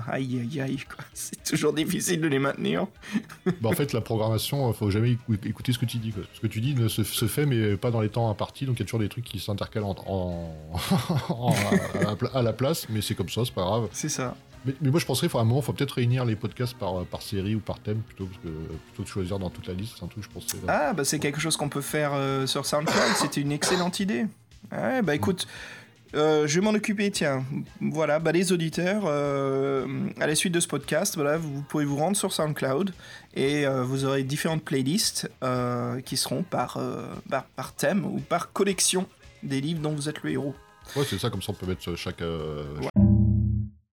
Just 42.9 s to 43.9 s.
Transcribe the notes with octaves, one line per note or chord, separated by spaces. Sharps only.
D#2 A2 G3 G#3